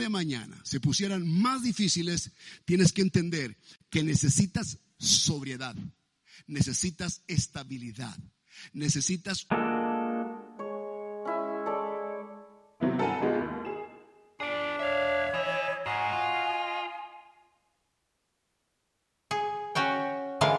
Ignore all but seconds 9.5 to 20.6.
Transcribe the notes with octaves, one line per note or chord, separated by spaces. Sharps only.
G#3 A#3 D4 F4 F#4 A4
G#3 C#5
C#4 E4 G#5
A4 C#5 D5
C3 F#3 B3 E4
G2 A4 A#4 F#5 G#5 D#7
A1 G#3 B3 F4
D#2
G#4 E7
D4 G#4 D5
C#5 E5 F5
E3 D#5 E5
G#2 F#4 D#5 F5 G#5
F4
D#5
G#4
C#4 F#4 C#5 G5
D3 E3 G#3 F4 A#4 F5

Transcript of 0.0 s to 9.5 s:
de mañana se pusieran más difíciles, tienes que entender que necesitas sobriedad, necesitas estabilidad, necesitas